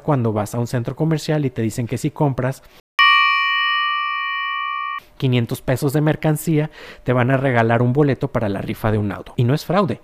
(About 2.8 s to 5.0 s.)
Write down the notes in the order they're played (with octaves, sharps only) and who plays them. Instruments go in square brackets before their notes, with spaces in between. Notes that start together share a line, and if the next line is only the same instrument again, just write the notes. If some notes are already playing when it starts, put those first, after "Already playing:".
[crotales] C#6 D6 A#6 D7 F#7